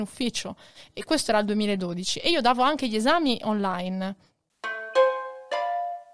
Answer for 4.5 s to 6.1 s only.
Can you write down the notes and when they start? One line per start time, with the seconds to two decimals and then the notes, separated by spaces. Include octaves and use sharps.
4.64 A3
4.95 C5 F#5 G#5
5.51 D5 F5 B5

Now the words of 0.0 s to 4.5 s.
ufficio. E questo era il 2012. E io davo anche gli esami online.